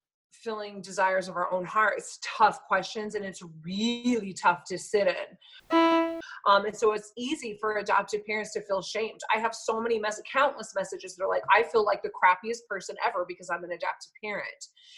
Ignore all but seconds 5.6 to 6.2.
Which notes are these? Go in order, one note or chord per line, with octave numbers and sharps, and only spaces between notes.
E4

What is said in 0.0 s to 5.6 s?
filling desires of our own heart it's tough questions and it's really tough to sit in